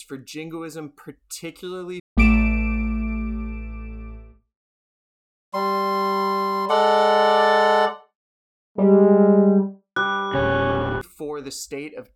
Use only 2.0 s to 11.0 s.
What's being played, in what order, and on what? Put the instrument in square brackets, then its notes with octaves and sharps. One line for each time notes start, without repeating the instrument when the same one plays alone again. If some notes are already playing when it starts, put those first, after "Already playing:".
[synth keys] A1 A3 D6 D7 E7
[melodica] G3 C6
G#3 A4 D5 F#5
[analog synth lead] G3 [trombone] G#3
[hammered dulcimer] G3 [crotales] F#6
[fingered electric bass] D1 C#3 [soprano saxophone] C#4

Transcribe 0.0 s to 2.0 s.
for jingoism, particularly